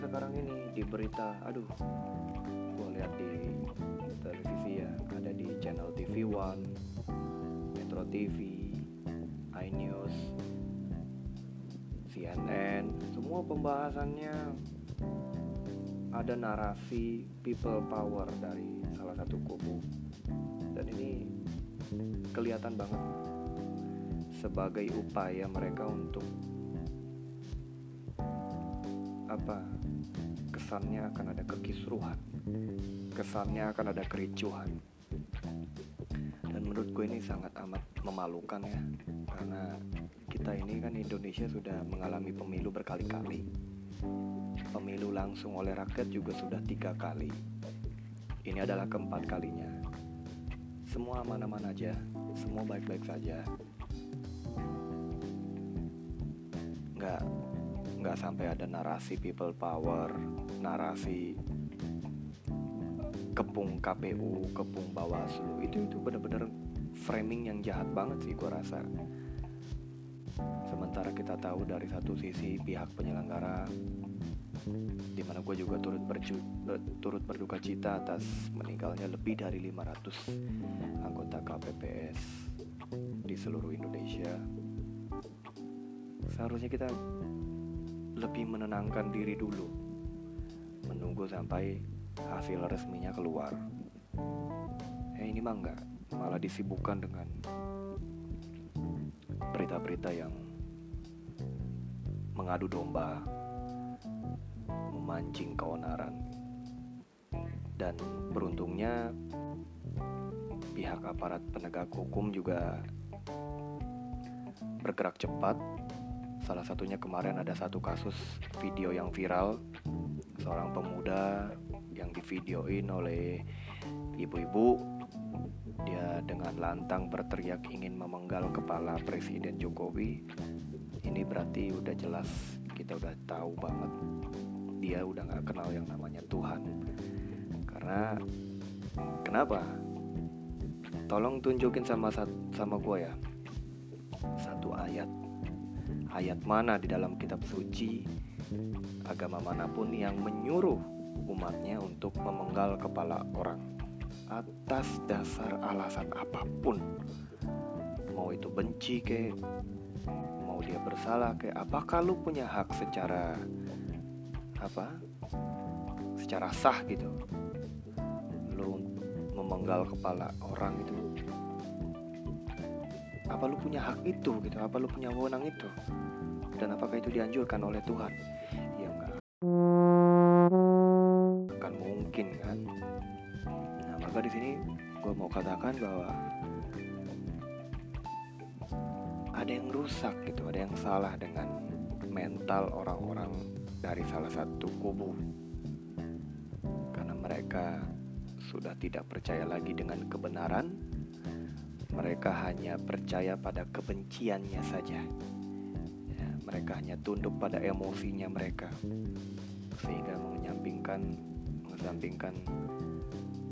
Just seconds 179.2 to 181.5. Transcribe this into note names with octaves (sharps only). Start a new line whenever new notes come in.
F3
F#3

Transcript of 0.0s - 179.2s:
sekarang ini di berita aduh gue lihat di televisi ya ada di channel TV One Metro TV iNews CNN semua pembahasannya ada narasi people power dari salah satu kubu. Dan ini kelihatan banget. Sebagai upaya mereka untuk apa? Kesannya akan ada kekisruhan. Kesannya akan ada kericuhan. Dan menurut gue ini sangat amat memalukan ya. Karena kita ini kan Indonesia sudah mengalami pemilu berkali-kali. Pemilu langsung oleh rakyat juga sudah tiga kali. Ini adalah keempat kalinya semua aman-aman aja. Semua baik-baik saja. Nggak nggak sampai ada narasi people power narasi kepung KPU kepung Bawaslu. Itu itu bener-bener framing yang jahat banget sih gue rasa. Sementara kita tahu dari satu sisi pihak penyelenggara di mana gue juga turut berju, turut berduka cita atas meninggalnya lebih dari 500 anggota KPPS di seluruh Indonesia. Seharusnya kita lebih menenangkan diri dulu menunggu sampai hasil resminya keluar. Eh ini mah enggak malah disibukkan dengan berita-berita yang mengadu domba memancing keonaran. Dan beruntungnya pihak aparat penegak hukum juga bergerak cepat. Salah satunya kemarin ada satu kasus video yang viral. Seorang pemuda yang divideoin oleh ibu-ibu. Dia dengan lantang berteriak ingin memenggal kepala Presiden Jokowi. Ini berarti udah jelas kita udah tahu banget dia udah nggak kenal yang namanya Tuhan. Karena kenapa? Tolong tunjukin sama sama gue ya. Satu ayat. Ayat mana di dalam kitab suci agama mana pun yang menyuruh umatnya untuk memenggal kepala orang atas dasar alasan apa pun. Mau itu benci ke mau dia bersalah ke apakah lu punya hak secara apa? Secara sah gitu. Lu memenggal kepala orang itu apa lu punya hak itu gitu? Apa lu punya wewenang itu? Dan apakah itu dianjurkan oleh Tuhan? Ya nggak